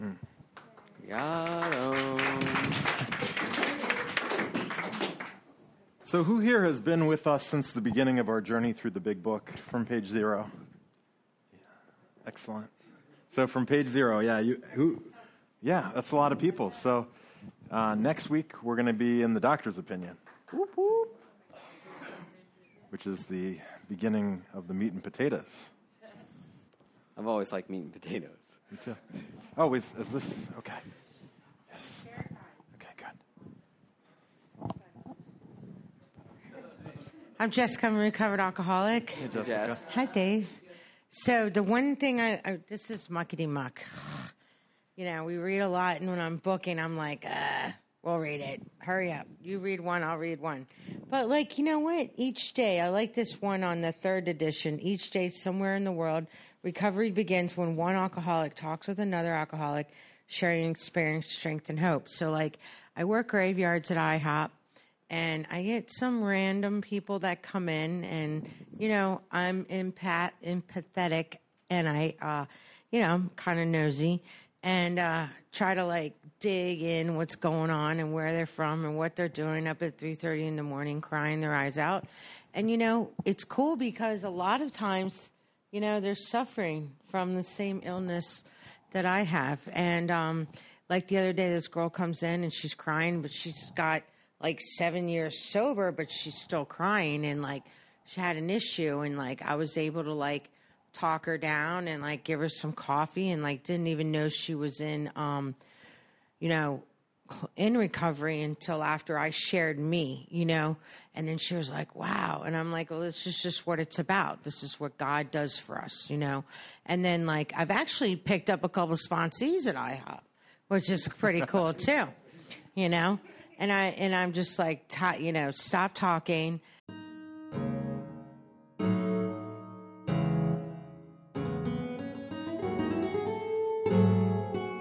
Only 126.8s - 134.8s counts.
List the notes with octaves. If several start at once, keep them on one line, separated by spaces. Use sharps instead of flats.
D#4
D#2 C#3 G#3
A2 F#3 A3 D#4
E2 C#3 E3 G#3
E2 C#3 G#3 C#4
B3
B3
C#4
C#4
D#4
E4
G#4
D#2 D#3 G#3 F#4
D#4
E4
F#4
G#4
A4
A4
G#2 F#3 A3 G#4
F#4